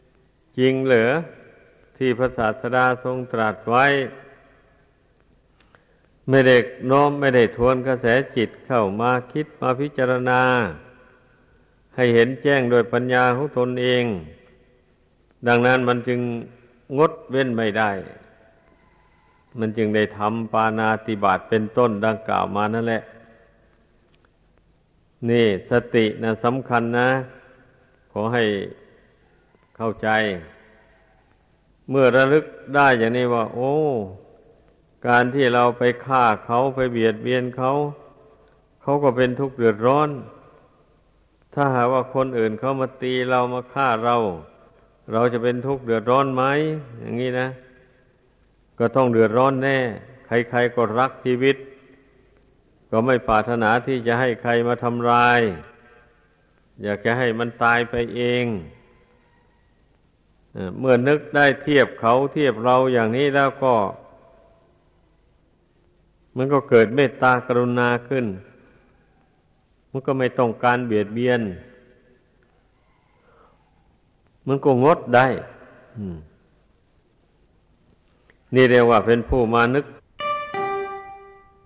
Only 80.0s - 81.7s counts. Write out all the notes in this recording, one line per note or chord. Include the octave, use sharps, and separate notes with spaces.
D5
G4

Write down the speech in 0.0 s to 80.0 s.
จริงเหรือที่พระศาสดาทรงตรัสไว้ไม่ได้น้อมไม่ได้ทวนกระแสจิตเข้ามาคิดมาพิจารณาให้เห็นแจ้งโดยปัญญาของตนเองดังนั้นมันจึงงดเว้นไม่ได้มันจึงได้ทำปานาติบาตเป็นต้นดังกล่าวมานั่นแหละนี่สตินะสำคัญนะขอให้เข้าใจเมื่อระลึกได้อย่างนี้ว่า โอ้การที่เราไปฆ่าเขาไปเบียดเบียนเขาเขาก็เป็นทุกข์เดือดร้อนถ้าหากว่าคนอื่นเขามาตีเรามาฆ่าเราเราจะเป็นทุกข์เดือดร้อนไหมอย่างนี้นะก็ต้องเดือดร้อนแน่ใครๆก็รักชีวิตก็ไม่ปรารถนาที่จะให้ใครมาทำลายอยากจะให้มันตายไปเองเมื่อนึกได้เทียบเขาเทียบเราอย่างนี้แล้วก็มันก็เกิดเมตตากรุณาขึ้นมันก็ไม่ต้องการเบียดเบียนมันก็งดได้นี่เรียกว่าเป็นผู้มานึก